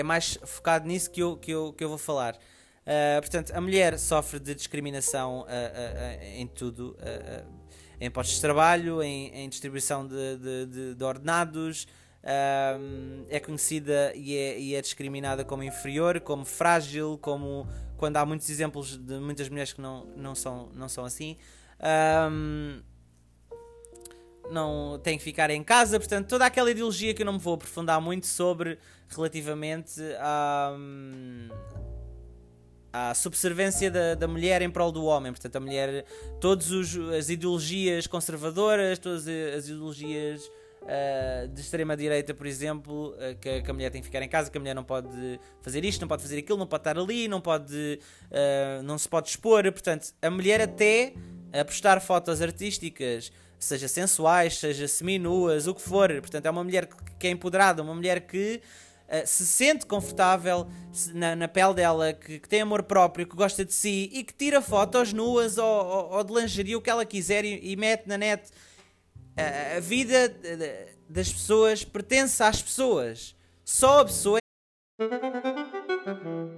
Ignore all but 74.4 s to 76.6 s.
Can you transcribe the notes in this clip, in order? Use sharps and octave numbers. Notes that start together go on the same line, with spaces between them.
A3
B3
C4
B3
C4
D4
G4
F#4
G3
E3